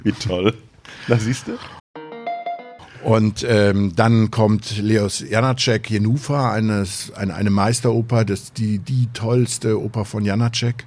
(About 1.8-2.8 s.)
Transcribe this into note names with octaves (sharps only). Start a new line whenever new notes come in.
D#3
A#3
F5
F5
B3